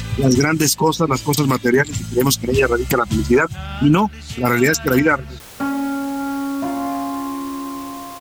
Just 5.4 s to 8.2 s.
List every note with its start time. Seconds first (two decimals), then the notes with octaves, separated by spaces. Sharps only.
5.60 C#4
6.62 F4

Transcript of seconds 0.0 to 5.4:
las grandes cosas, las cosas materiales y creemos que en ellas radica la felicidad. Y no, la realidad es que la vida